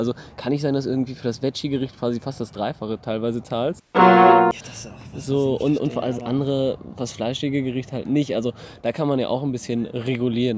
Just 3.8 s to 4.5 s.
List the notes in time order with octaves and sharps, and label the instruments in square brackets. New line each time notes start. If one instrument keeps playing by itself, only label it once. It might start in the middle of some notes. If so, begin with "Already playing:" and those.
[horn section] B2 A#3 F4 [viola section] F#3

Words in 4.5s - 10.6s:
Ja, das ist auch was, So, und, und für alles andere, was fleischige Gericht halt nicht. Also da kann man ja auch ein bisschen regulieren.